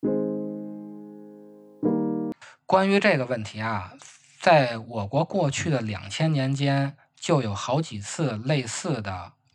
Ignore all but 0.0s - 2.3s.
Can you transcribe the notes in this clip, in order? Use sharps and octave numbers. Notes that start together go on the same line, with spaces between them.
D#3 G#3 C4
D#3 G3 A#3